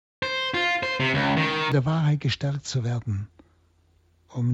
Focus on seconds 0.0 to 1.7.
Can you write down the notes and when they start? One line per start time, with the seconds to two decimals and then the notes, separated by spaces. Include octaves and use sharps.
0.23 C5
0.54 F4
0.83 C5
1.00 C3
1.14 C#2
1.37 D#3